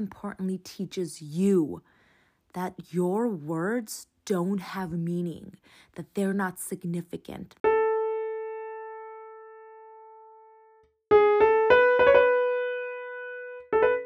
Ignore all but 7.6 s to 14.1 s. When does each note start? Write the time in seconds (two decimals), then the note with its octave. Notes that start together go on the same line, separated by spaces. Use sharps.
7.64 A4
11.11 G#4
11.40 A4
11.70 B4
11.99 B4
12.07 C#5
12.14 B4
13.73 A4
13.82 B4